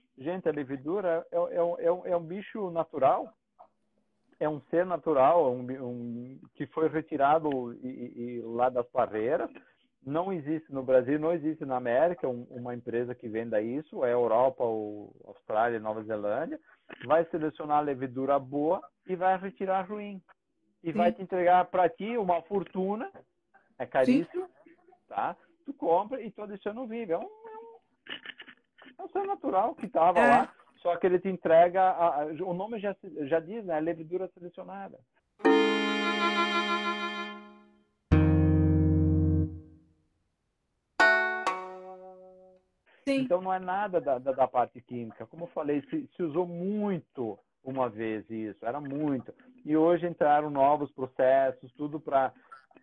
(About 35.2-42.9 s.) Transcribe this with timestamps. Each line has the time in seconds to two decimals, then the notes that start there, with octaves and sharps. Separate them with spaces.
35.45 G#3 C#4 E4 F4 A4
38.12 F2 D#3
41.00 A3 F#4
41.47 F#3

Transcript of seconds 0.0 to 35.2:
Gente, a levedura é, é, é, é um bicho natural, é um ser natural, um, um que foi retirado e, e, lá das barreiras. Não existe no Brasil, não existe na América um, uma empresa que venda isso, é Europa, ou Austrália, Nova Zelândia. Vai selecionar a levedura boa e vai retirar ruim e Sim. vai te entregar para ti uma fortuna, é caríssimo, Sim. tá? Tu compra e tu adiciona o vivo. É um, é um, é um ser natural que estava é. lá, só que ele te entrega, a, a, o nome já, já diz, né? Levedura selecionada.